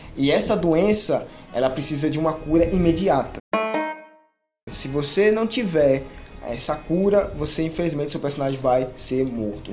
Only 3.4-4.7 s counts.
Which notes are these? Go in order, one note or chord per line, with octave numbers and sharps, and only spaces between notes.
A3
D#4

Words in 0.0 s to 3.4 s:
E essa doença, ela precisa de uma cura imediata.